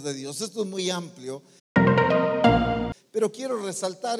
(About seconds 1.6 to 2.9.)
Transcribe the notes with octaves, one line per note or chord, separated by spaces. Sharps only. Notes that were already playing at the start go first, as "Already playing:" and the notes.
F2 C3 G3 A#3 A#4
C5
A#4
D#5
A#1 A#2 A#3 F5